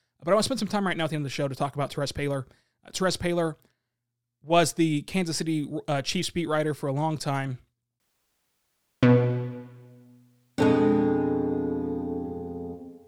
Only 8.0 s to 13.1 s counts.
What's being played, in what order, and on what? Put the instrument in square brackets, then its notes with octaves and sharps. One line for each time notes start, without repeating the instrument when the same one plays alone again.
[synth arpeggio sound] B2
[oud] F2 B2 G#3 [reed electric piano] C4 D4 A4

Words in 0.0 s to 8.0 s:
But I want to spend some time right now at the end of the show to talk about Terez Paylor. Uh, Terez Paylor was the Kansas City uh, Chiefs beat writer for a long time